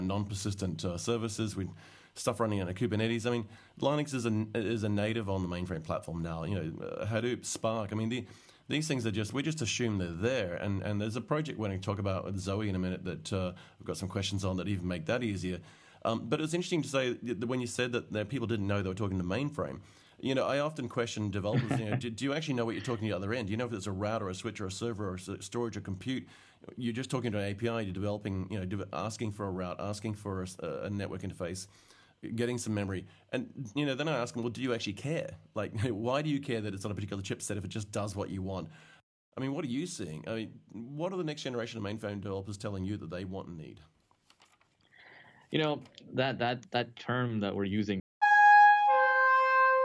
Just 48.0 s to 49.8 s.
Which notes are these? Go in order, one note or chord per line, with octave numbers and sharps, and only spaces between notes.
G#5
C5